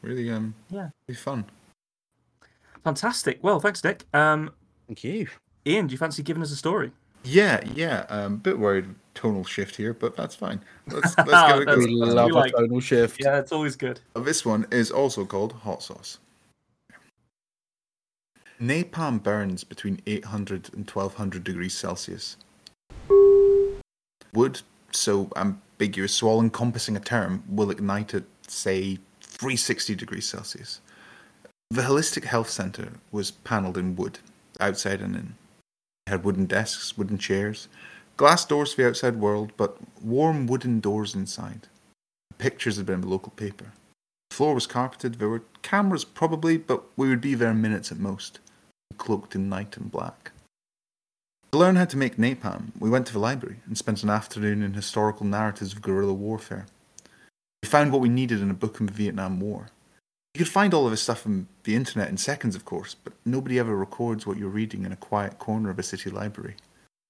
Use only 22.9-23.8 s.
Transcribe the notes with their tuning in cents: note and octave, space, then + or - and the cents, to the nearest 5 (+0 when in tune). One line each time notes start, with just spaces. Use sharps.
G4 +25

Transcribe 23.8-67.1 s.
Wood, so ambiguous, so all encompassing a term, will ignite at, say, 360 degrees Celsius. The Holistic Health Center was panelled in wood, outside and in. It had wooden desks, wooden chairs, glass doors for the outside world, but warm wooden doors inside. Pictures had been in the local paper. The floor was carpeted. There were cameras, probably, but we would be there minutes at most, cloaked in night and black. To learn how to make napalm, we went to the library and spent an afternoon in historical narratives of guerrilla warfare. We found what we needed in a book on the Vietnam War. You could find all of this stuff on the internet in seconds, of course, but nobody ever records what you're reading in a quiet corner of a city library.